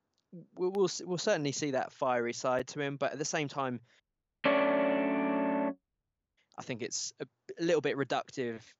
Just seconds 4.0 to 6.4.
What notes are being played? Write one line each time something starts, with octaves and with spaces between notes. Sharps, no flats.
F#3 A3 C#4 D4 C#5 D5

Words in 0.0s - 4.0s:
we'll, we'll we'll certainly see that fiery side to him, but at the same time,